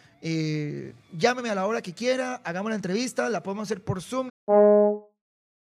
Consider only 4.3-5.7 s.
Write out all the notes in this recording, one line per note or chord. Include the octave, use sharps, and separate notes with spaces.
G#3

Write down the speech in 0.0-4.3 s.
Eh, llámeme a la hora que quiera, hagamos la entrevista, la podemos hacer por Zoom,